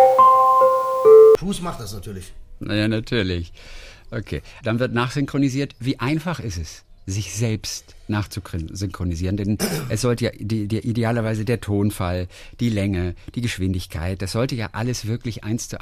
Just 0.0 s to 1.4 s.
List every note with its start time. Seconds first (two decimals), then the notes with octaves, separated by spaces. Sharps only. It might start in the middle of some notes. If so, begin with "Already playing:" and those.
Already playing: C5 G5
0.19 C6
0.61 C5
1.05 A4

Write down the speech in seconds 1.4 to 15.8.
Cruise macht das natürlich. Naja, natürlich. Okay. Dann wird nachsynchronisiert. Wie einfach ist es, sich selbst nachzusynchronisieren? Denn es sollte ja die, die, idealerweise der Tonfall, die Länge, die Geschwindigkeit, das sollte ja alles wirklich eins zu